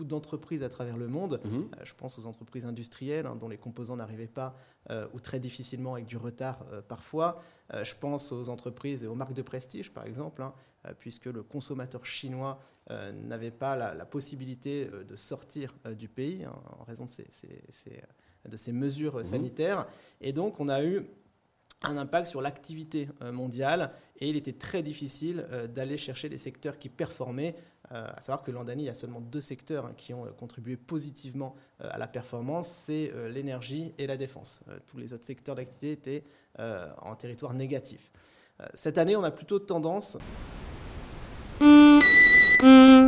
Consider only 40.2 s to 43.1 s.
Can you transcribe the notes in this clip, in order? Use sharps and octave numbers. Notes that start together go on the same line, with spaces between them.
D4
B6
C4